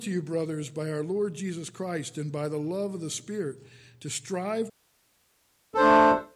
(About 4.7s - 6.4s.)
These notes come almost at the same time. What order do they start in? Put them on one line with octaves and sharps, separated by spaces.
A4 C5 D4 A3